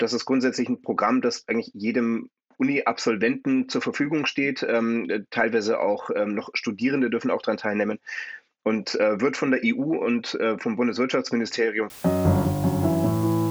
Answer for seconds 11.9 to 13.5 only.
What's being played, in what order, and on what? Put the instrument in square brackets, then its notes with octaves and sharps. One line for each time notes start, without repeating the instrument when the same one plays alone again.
[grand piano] F#2 D#5
G1
G1
F#2
E3 E5
A2
E3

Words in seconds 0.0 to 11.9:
das ist grundsätzlich ein Programm, das eigentlich jedem Uni-Absolventen zur Verfügung steht. Ähm, teilweise auch ähm, noch Studierende dürfen auch daran teilnehmen und äh, wird von der EU und äh, vom Bundeswirtschaftsministerium